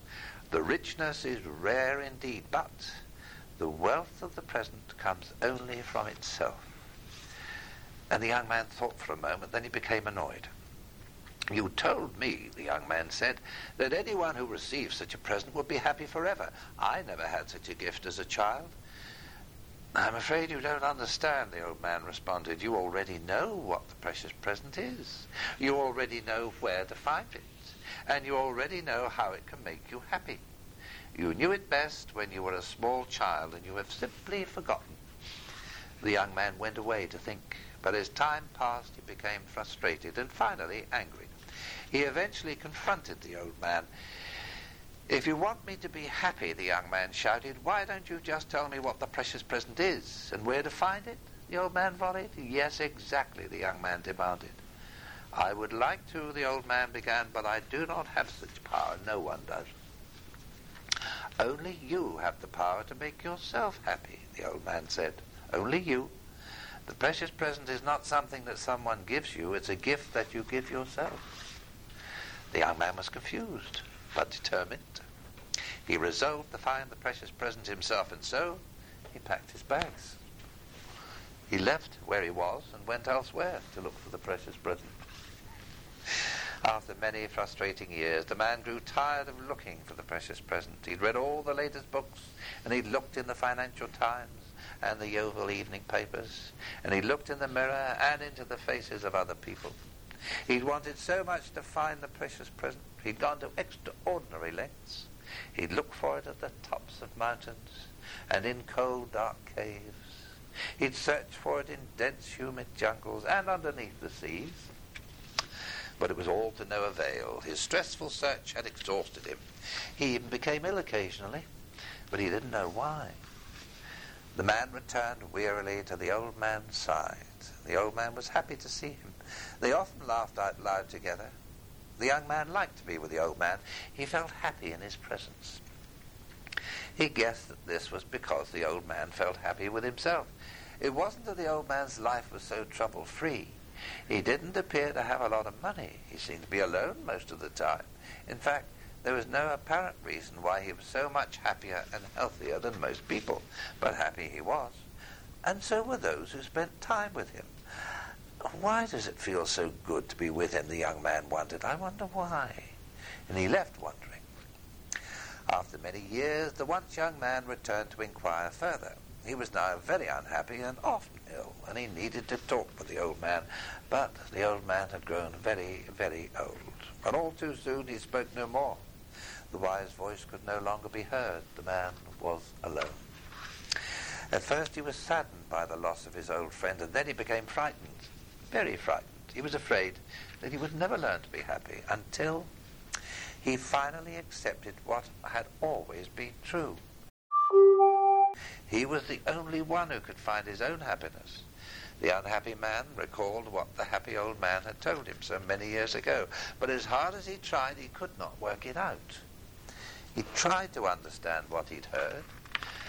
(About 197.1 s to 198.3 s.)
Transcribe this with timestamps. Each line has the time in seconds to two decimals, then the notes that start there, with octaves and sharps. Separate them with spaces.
197.32 D6
197.52 G4
197.78 G5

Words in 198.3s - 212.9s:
He was the only one who could find his own happiness. The unhappy man recalled what the happy old man had told him so many years ago, but as hard as he tried, he could not work it out. He tried to understand what he'd heard.